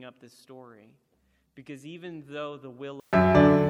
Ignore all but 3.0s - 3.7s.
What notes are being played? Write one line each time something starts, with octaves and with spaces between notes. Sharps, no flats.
F#2 E5
D3 D5